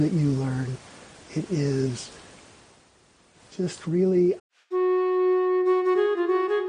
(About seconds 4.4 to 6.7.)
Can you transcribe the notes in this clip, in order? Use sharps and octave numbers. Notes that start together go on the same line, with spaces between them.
F#4
F#4
F#4
G#4
F4
F#4
G#4